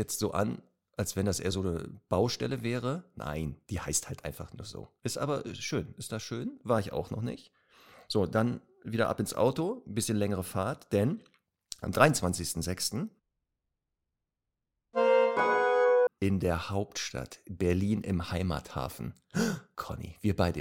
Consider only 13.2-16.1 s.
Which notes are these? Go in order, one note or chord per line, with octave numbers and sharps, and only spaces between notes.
A#3 C5 F5
G#4 B4 F#5 C#6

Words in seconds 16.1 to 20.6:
in der Hauptstadt Berlin im Heimathafen. Conny, wir beide